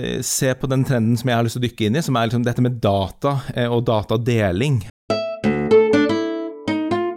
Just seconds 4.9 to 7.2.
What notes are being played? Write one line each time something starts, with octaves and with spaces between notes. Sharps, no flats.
E5
D2
A4
D4
E4
D#4
F4